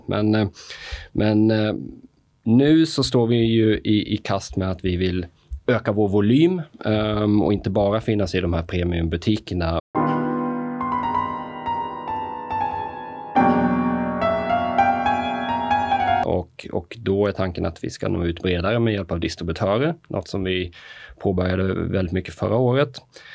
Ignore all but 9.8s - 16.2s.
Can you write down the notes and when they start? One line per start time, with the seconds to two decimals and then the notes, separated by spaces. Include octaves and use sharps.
9.95 D#3 G3 B3 D4 F4 C6
10.81 C6
10.92 B5
11.03 A#5
11.15 B5
11.66 A#5
12.08 A5
12.51 A5
12.61 G#5
12.71 A5
13.35 E2 B2 F#3 A#3 D4 G5
14.21 E5
14.50 F5
14.78 G5
15.06 G#5
15.49 A#5
15.71 G#5
15.91 G5
16.00 F#5
16.07 F5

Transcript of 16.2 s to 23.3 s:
Och, och då är tanken att vi ska nå ut bredare med hjälp av distributörer, något som vi påbörjade väldigt mycket förra året.